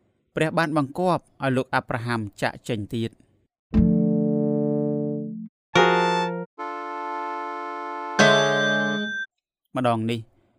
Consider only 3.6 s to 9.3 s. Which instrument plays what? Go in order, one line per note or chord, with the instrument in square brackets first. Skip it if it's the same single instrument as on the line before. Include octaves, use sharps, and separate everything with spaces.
[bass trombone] D3 [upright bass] F3 A3
[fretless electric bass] F3 [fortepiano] F#4 G#4 [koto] A#4 [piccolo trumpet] A5
[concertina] D4 F4 A4
[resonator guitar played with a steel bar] D3 C#5 E5 [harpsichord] G#3 [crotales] G6